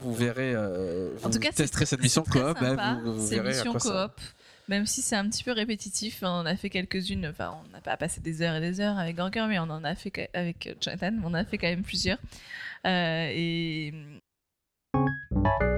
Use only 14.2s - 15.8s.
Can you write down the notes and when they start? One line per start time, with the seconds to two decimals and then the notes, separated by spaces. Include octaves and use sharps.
14.94 C#3 C4 G#5 C#6
15.07 G#6
15.31 B1 G2
15.45 C#5 E5 G#5 A5 B5 A6
15.60 B1 G#4 D5 F#6 C7